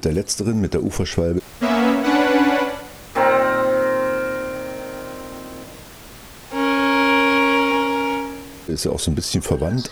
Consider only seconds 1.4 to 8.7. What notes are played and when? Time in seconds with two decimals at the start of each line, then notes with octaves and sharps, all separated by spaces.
1.61 A#3 B3 C#4 E5
2.03 C#4 D4 B4 F#5
3.15 A#2 D#3 C4 A#5
6.52 C#4 A#4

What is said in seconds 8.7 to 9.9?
ist ja auch so ein bisschen verwandt,